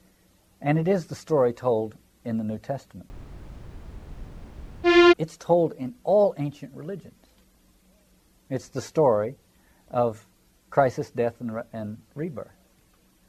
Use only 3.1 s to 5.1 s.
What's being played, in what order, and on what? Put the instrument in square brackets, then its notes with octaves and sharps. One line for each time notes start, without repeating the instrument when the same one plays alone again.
[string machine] F4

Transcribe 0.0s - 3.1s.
and it is the story told in the New Testament.